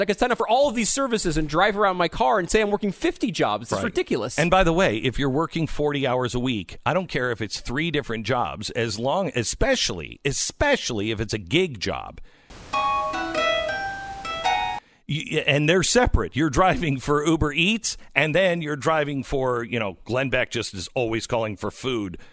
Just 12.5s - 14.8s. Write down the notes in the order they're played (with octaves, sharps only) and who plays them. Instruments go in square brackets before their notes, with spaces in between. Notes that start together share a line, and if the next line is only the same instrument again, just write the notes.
[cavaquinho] D#5 G#5 C#6
E4 F#5
D#5 E5
G5
E5
F#5 G#5 A#5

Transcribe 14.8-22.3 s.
You, and they're separate. You're driving for Uber Eats, and then you're driving for, you know, Glenn Beck just is always calling for food.